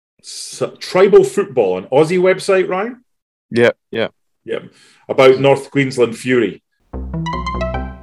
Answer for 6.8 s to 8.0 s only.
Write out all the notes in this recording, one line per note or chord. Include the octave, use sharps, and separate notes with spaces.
C2
E3
B5
B1 C6
C6
B1
E5
C2 G5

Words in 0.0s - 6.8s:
S- Tribal Football, an Aussie website, Ryan. Yeah, yeah. Yeah, about North Queensland Fury.